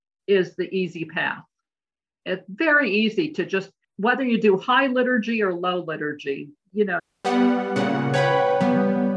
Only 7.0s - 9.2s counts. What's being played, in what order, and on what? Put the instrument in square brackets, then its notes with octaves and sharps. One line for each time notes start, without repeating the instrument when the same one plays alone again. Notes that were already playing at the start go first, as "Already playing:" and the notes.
[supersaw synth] G3 B3 F#5
A#2 C#3 F#5
[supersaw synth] B4 F#5 B5 [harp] C#5 G5
[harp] G3 [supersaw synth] B3